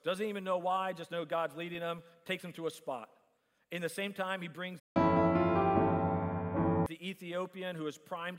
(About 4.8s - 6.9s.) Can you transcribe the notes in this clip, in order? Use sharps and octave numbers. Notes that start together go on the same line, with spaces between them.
G1 F2 E3 A3 C#4 E4
E4
F4
G4
G1 F2 E3 A3 C#4
G1 F2 E3 A3 C#4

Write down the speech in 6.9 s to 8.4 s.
the Ethiopian who is primed